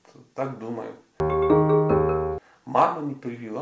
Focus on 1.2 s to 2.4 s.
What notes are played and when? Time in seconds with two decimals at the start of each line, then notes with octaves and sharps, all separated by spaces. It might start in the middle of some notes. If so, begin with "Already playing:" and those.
Already playing: D#2
1.30 G4
1.42 G4
1.50 D#3 G#4
1.69 G#4
1.89 D#2 A#4
2.09 A#4